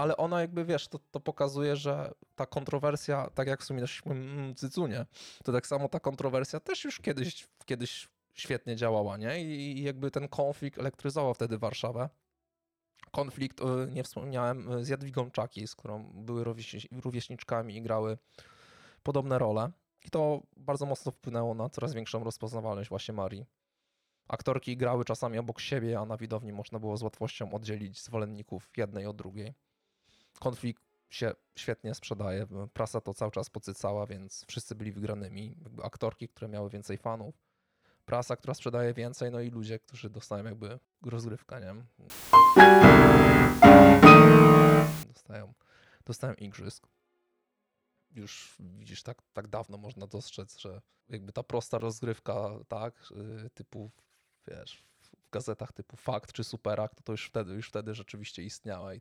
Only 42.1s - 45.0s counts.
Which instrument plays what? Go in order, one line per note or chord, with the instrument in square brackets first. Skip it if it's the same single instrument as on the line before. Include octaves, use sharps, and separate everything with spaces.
[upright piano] C6
G3 F#4 G#5 G#6
E1 C2 D3
C#2 G2 C#3 D4 F5
A#1 D#3 A3 D#6 D#7